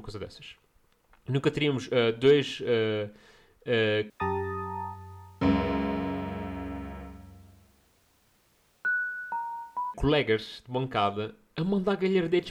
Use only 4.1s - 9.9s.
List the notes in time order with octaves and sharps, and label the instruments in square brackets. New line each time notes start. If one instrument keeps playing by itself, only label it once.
[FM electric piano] F#2 G4 A5 A#5 D#6 A6
[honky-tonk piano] C#2 F#2
[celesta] F#6
A#5
B5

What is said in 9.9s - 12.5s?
colegas de bancada a mandar galhardetes.